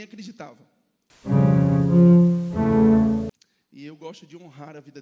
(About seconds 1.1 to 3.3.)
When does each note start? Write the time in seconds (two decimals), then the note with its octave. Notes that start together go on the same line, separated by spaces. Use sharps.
1.26 F2 C#3 G3
1.90 F3
2.53 E2 C#3 A3